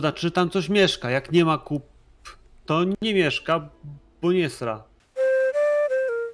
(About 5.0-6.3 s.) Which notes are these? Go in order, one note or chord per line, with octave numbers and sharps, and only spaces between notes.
C5
D5
C5
A#4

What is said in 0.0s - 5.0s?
znaczy, tam coś mieszka. Jak nie ma kup, to nie mieszka, bo nie sra.